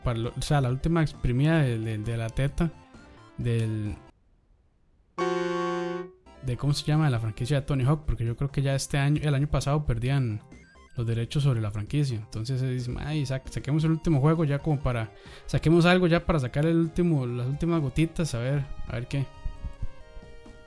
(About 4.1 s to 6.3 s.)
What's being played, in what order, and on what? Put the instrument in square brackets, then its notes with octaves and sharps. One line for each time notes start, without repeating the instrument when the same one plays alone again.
[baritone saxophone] F3 [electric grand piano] F#4 C#6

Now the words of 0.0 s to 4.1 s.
Para o sea, la última exprimida de, de, la teta. Del,